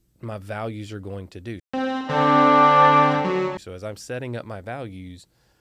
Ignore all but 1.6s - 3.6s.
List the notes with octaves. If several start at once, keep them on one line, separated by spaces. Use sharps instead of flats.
C4
D3 C4 D4
F#3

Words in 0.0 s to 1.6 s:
my values are going to do.